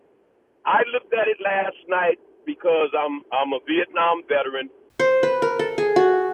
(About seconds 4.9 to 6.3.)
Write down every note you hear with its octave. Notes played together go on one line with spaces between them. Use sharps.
C5
B4
A#4
A4
G#4
F#4